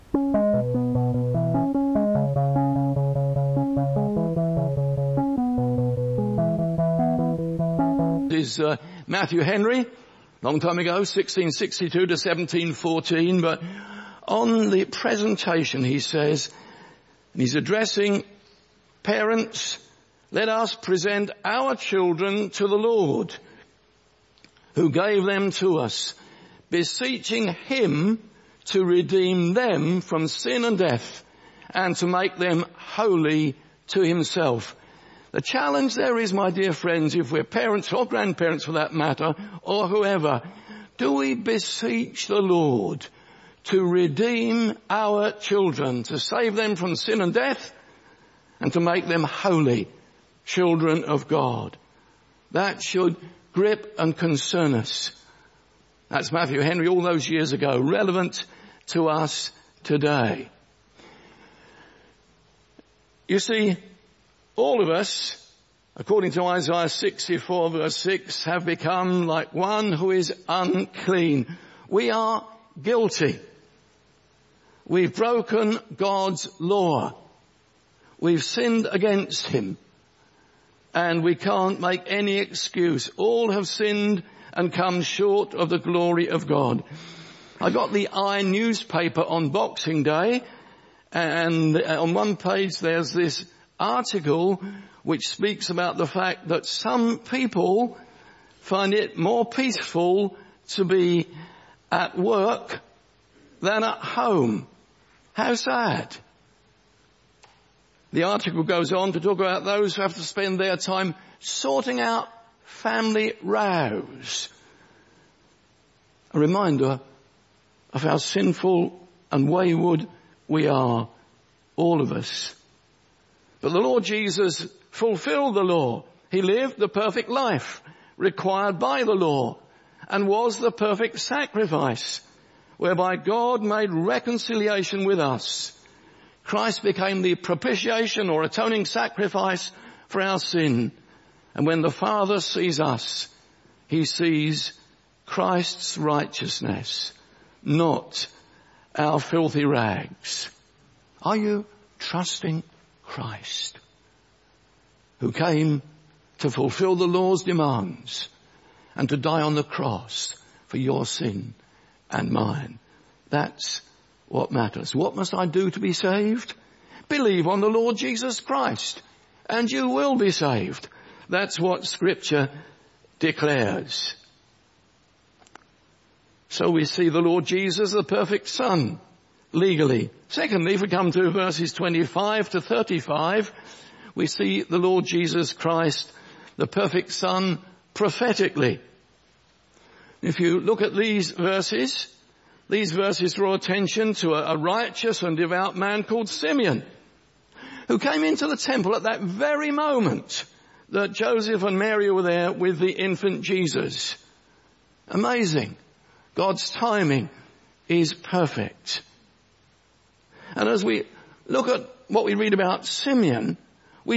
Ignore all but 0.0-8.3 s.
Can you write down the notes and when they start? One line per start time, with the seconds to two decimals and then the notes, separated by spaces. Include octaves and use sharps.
0.14 C#4
0.34 G#3
0.54 B2
0.74 B3
0.95 B2
1.14 B2
1.34 E3
1.54 C#4
1.74 C#4
1.95 G#3
2.15 C#3
2.36 C#3
2.56 C#4
2.76 C#3
2.96 C#3
3.15 C#3
3.36 C#3
3.56 C#4
3.77 C#3
3.96 G#3
4.16 E3
4.36 E3
4.57 C#3
4.77 C#3
4.97 C#3
5.17 C#4
5.38 B3
5.58 B2
5.78 B2
5.97 B2
6.18 G#3
6.38 E3
6.58 E3
6.78 E3
6.99 B3
7.19 E3
7.38 E3
7.59 E3
7.79 C#4
7.99 E3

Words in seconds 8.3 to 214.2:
is uh, Matthew Henry, long time ago, 1662 to 1714. But on the presentation, he says, and he's addressing parents, let us present our children to the Lord, who gave them to us, beseeching Him to redeem them from sin and death and to make them holy to himself. The challenge there is, my dear friends, if we're parents or grandparents for that matter, or whoever, do we beseech the Lord to redeem our children, to save them from sin and death, and to make them holy children of God? That should grip and concern us. That's Matthew Henry all those years ago, relevant to us today. You see, all of us, according to Isaiah 64 verse 6, have become like one who is unclean. We are guilty. We've broken God's law. We've sinned against Him. And we can't make any excuse. All have sinned and come short of the glory of God. I got the I newspaper on Boxing Day and on one page there's this article which speaks about the fact that some people find it more peaceful to be at work than at home. How sad. The article goes on to talk about those who have to spend their time sorting out family rows. A reminder of how sinful and wayward we are, all of us. But the Lord Jesus fulfilled the law. He lived the perfect life required by the law and was the perfect sacrifice whereby God made reconciliation with us. Christ became the propitiation or atoning sacrifice for our sin. And when the Father sees us, He sees Christ's righteousness, not our filthy rags. Are you trusting Christ who came to fulfill the law's demands and to die on the cross for your sin and mine? That's what matters. What must I do to be saved? Believe on the Lord Jesus Christ and you will be saved. That's what scripture declares. So we see the Lord Jesus, the perfect Son, legally. Secondly, if we come to verses 25 to 35, we see the Lord Jesus Christ, the perfect Son, prophetically. If you look at these verses, these verses draw attention to a, righteous and devout man called Simeon, who came into the temple at that very moment that Joseph and Mary were there with the infant Jesus. Amazing. God's timing is perfect. And as we look at what we read about Simeon, we